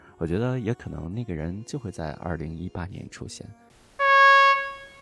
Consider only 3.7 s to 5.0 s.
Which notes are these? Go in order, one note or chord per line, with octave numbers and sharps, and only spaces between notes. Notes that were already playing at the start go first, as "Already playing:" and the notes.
C#5